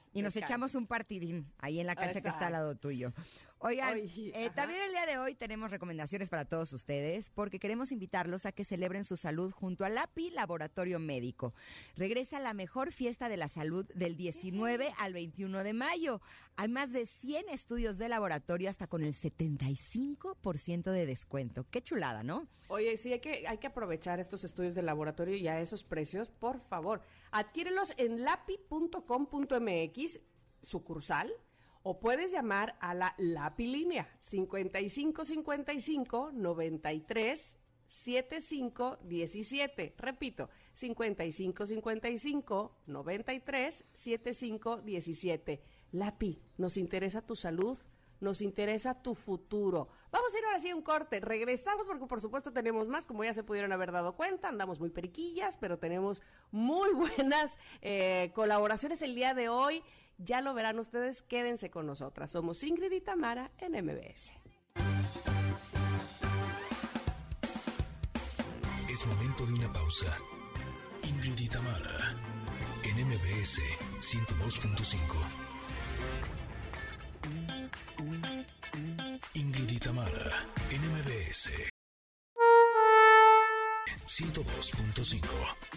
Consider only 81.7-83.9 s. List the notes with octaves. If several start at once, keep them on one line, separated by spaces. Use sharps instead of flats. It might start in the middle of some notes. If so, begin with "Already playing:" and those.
A#4
A4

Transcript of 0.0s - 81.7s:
Y nos echamos un partidín ahí en la cancha que está al lado tuyo. Oigan, eh, también el día de hoy tenemos recomendaciones para todos ustedes porque queremos invitarlos a que celebren su salud junto al API Laboratorio Médico. Regresa la mejor fiesta de la salud del 19 al 21 de mayo. Hay más de 100 estudios de laboratorio hasta con el 75% de descuento. Qué chulada, ¿no? Oye, sí, hay que, hay que aprovechar estos estudios de laboratorio y a esos precios, por favor. Adquiérelos en lapi.com.mx, sucursal o puedes llamar a la Lapilínea 5555 93 75 17. Repito, 5555 93 75 17. Lapi, nos interesa tu salud, nos interesa tu futuro. Vamos a ir ahora sí a un corte. Regresamos porque por supuesto tenemos más, como ya se pudieron haber dado cuenta, andamos muy periquillas, pero tenemos muy buenas eh, colaboraciones el día de hoy. Ya lo verán ustedes, quédense con nosotras. Somos Ingrid y Tamara en MBS. Es momento de una pausa. Ingrid y Tamara en MBS 102.5. y Tamara en MBS